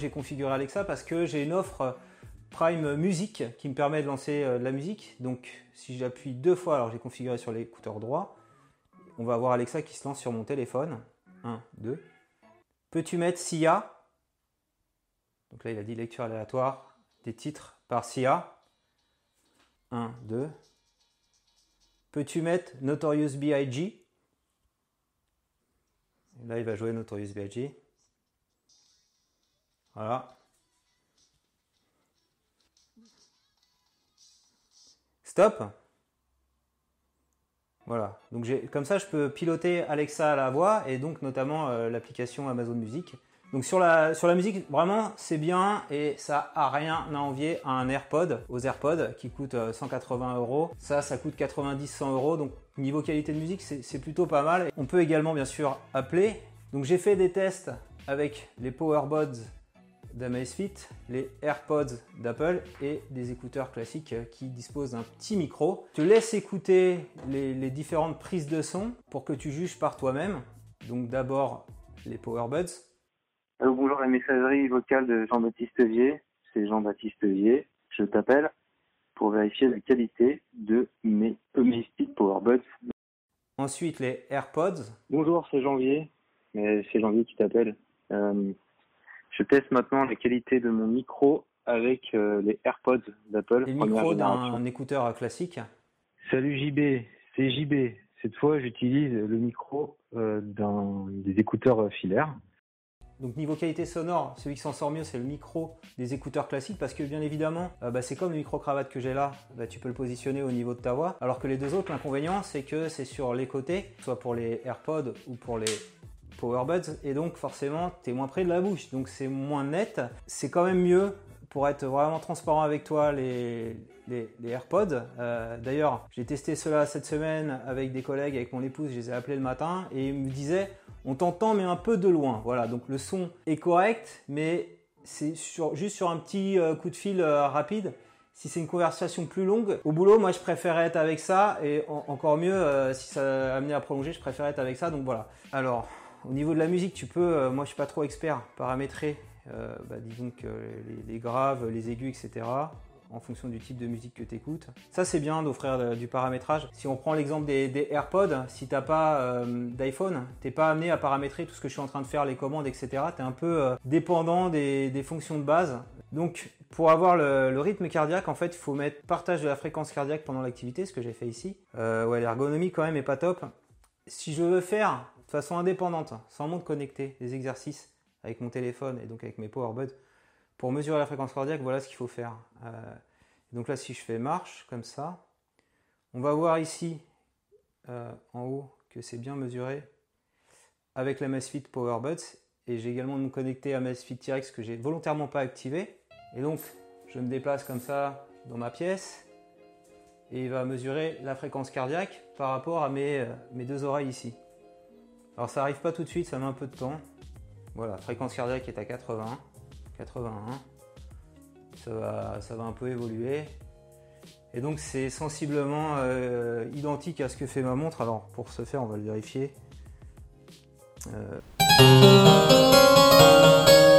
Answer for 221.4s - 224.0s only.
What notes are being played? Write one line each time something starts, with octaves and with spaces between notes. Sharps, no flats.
G5
G#5
C3 A#5
G3
D#3
C4
C#4 C6
C#4
D#5
D#3 F5
D#3
D#4 C#5